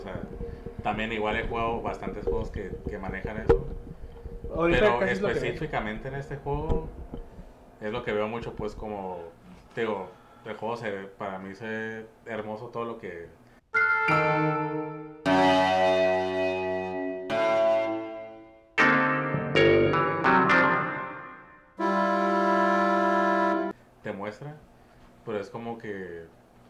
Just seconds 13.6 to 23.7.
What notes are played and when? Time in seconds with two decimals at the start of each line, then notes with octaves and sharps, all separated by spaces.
13.74 A4 F6 F#6 C7
14.08 D#3 E6 D7
15.26 F#2
17.30 A2
18.78 D3 A#3 C4 D#4 G4 A4
19.55 G1 A#4 C#5
19.93 E3
20.24 C3 F#3 G3
20.50 D#3 F3 C4 D4
21.79 G3 E4 F4